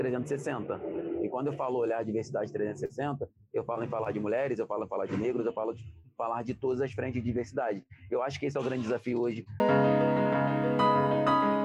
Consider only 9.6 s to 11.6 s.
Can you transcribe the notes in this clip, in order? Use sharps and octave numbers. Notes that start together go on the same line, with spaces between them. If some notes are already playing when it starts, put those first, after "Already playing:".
Already playing: G#3 B3 A#5
C#3
D#4
B3
G#3
C#3
D#4
B3
G#3 B5 D#6
C#3
D#4
C#4 B5 D#6
G#3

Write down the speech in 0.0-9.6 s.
360. Quando eu falo olhar diversidade 360, eu falo em falar de mulheres, eu falo em falar de negros, eu falo falar de todas as frentes de diversidade. Eu acho que esse é o grande desafio hoje